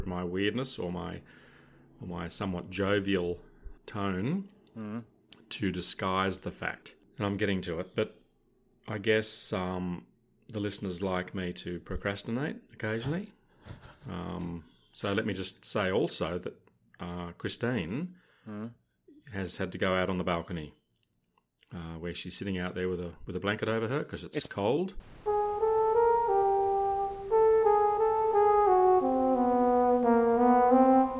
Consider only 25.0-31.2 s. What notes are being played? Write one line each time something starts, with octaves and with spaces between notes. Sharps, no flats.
G#4
A4
A#4
G4
A4
G#4
A4
G#4
F#4
C4
B3
A#3
B3
C4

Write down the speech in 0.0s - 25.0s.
my weirdness or my, or my somewhat jovial tone to disguise the fact. And I'm getting to it, but I guess um, the listeners like me to procrastinate occasionally. Um, so let me just say also that uh, Christine has had to go out on the balcony. Uh, where she's sitting out there with a with a blanket over her because it's, cold.